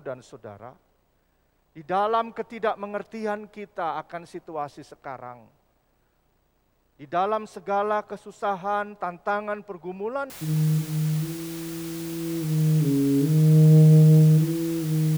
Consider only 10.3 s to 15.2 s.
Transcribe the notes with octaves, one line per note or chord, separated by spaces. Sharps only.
D#3
D#3
E3
D#3
C#3
D#3
E3
D#3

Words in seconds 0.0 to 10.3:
dan Saudara, di dalam ketidakmengertian kita akan situasi sekarang, di dalam segala kesusahan, tantangan, pergumulan